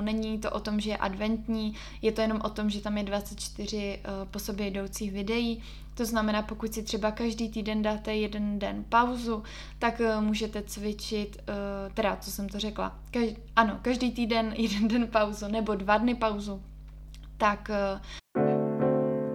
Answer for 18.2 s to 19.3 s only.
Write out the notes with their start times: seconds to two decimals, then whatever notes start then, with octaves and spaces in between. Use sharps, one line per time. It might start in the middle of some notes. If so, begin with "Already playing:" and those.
18.35 D3 A3 C4 F#4
18.79 D3 A3 C4 F#4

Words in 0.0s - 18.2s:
Není to o tom, že je adventní, je to jenom o tom, že tam je 24 uh, po sobě jdoucích videí. To znamená, pokud si třeba každý týden dáte jeden den pauzu, tak uh, můžete cvičit, uh, teda, co jsem to řekla, Kaž, ano, každý týden jeden den pauzu nebo dva dny pauzu tak uh,